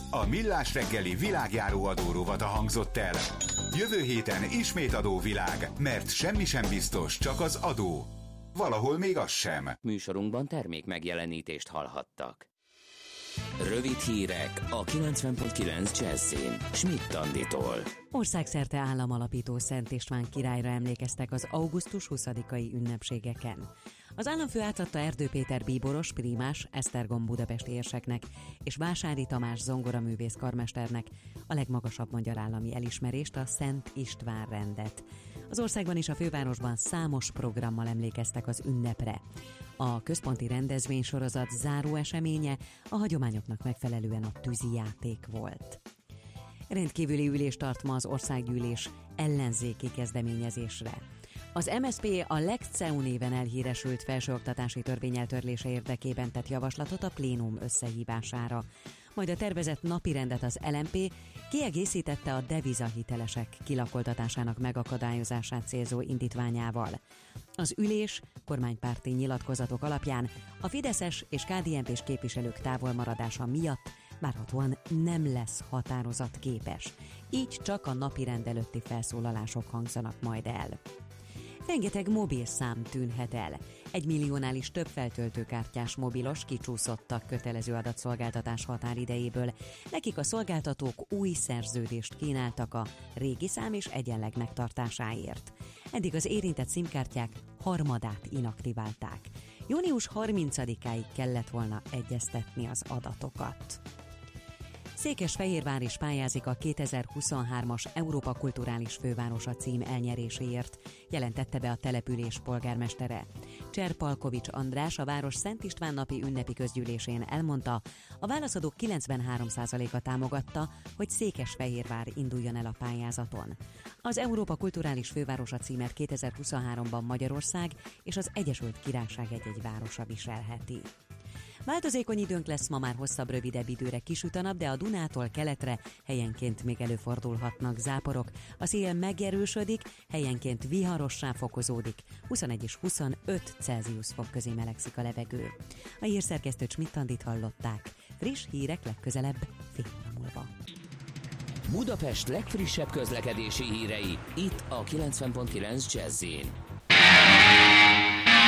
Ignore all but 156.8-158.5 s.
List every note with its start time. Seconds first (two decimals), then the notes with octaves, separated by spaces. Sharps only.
156.91 F2
157.01 F#2
157.13 F2
157.26 G2
157.39 G#2
158.27 A#2